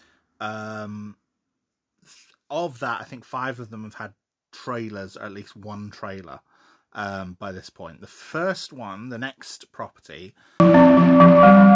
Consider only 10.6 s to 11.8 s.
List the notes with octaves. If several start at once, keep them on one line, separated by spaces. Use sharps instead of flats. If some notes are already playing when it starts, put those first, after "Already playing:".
Already playing: F3 E4
C4
F3
F3
G3